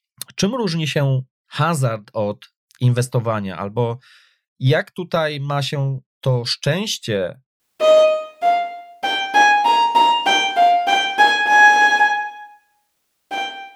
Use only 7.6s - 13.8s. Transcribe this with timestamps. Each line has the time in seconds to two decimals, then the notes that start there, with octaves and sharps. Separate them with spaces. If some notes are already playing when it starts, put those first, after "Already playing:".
7.81 D#5
8.42 F5
9.04 G5
9.34 G#5
9.65 A#5
9.95 A#5
10.26 G5
10.57 F5
10.87 G5
11.18 G#5
11.48 G#5
13.32 G5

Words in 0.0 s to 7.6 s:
czym różni się hazard od inwestowania, albo jak tutaj ma się to szczęście